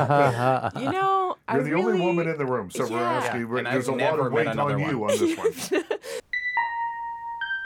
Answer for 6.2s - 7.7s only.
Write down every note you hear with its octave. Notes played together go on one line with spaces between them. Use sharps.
B6
A#5
G6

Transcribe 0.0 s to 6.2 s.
You know, You're the really, only woman in the room, so we're asking. Yeah, we're- there's I've a lot of weight on you one. on this one.